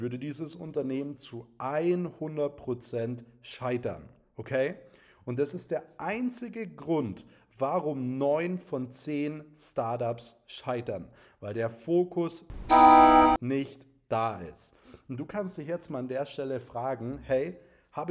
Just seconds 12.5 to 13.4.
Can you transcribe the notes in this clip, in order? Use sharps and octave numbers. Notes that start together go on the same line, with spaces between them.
B3 D#4 E4 G5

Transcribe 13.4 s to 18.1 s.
nicht da ist. Und du kannst dich jetzt mal an der Stelle fragen, hey, habe